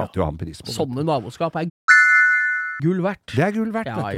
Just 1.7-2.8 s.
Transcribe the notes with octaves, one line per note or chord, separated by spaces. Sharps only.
E6 F#6 A6 C7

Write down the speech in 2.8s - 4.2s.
gull verdt. Det er gull verdt, Ja, vet